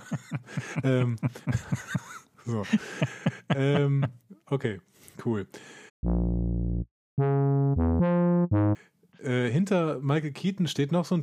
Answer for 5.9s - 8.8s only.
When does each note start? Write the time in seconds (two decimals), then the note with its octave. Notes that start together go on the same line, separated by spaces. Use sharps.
6.03 A#1
7.18 C#3
7.76 E2
8.00 F3
8.51 G#2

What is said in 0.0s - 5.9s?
ähm, so. Ähm, okay, cool.